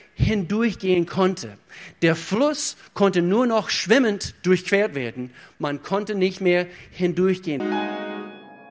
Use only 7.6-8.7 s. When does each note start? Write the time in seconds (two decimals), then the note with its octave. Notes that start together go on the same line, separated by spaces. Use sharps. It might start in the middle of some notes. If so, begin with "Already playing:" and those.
Already playing: G#3 D#4 F#4
7.72 G#5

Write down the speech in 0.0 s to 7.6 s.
hindurchgehen konnte. Der Fluss konnte nur noch schwimmend durchquert werden. Man konnte nicht mehr hindurchgehen.